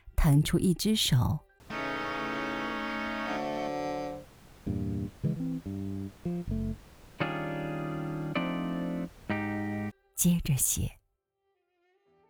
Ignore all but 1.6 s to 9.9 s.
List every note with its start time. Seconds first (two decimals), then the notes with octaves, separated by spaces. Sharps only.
1.70 A2 C#3 E3 A3 C#4 D#4
3.27 D3 F#3 C5
4.66 E2 G2 A#2
5.23 C#3 E3 G#3
5.36 E3 C4
5.66 G2
6.25 F3
6.47 F#1 A3
7.20 D#3 G3 C#4 D4 F4 G#4
8.35 F3 A3 C4 D4 D#4 D5
9.30 G#2 D#4 G4